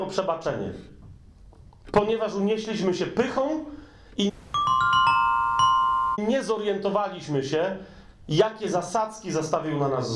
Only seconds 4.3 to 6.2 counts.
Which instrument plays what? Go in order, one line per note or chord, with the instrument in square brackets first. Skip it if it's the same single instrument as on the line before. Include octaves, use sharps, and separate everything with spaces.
[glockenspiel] D6
C6
F6
C6
A#5
C6